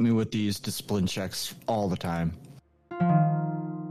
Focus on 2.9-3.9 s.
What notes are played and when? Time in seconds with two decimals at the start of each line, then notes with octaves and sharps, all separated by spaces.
2.91 F4
3.00 F3
3.09 D#3